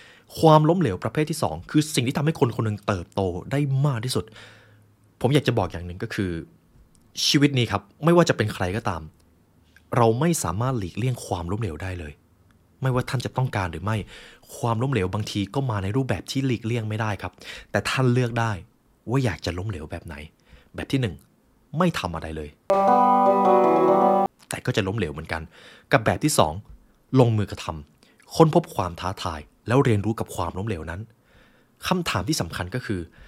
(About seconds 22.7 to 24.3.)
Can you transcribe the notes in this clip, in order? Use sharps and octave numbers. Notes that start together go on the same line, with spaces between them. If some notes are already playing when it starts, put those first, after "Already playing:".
Already playing: G3
B3
G3
F#3
E3
F#3
G3
B3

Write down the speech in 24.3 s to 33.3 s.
แต่ก็จะล้มเหลวเหมือนกันกับแบบที่สองลงมือกระทำค้นพบความท้าทาย แล้วเรียนรู้กับความล้มเหลวนั้นคำถามที่สำคัญก็คือ